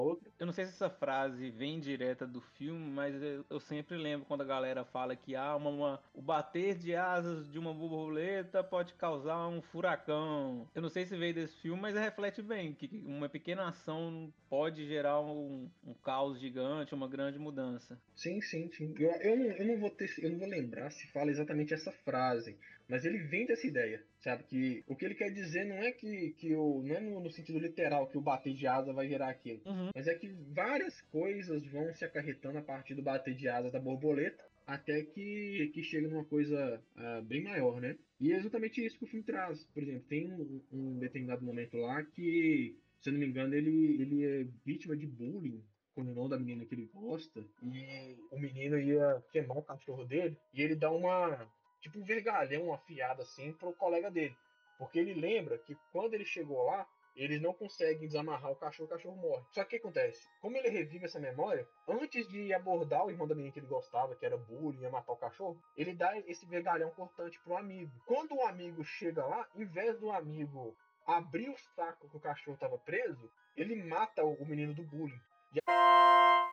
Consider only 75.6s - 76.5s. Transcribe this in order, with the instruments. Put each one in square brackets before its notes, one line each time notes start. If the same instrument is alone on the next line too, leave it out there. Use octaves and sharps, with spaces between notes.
[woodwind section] F4 C5 E5 A#5 C6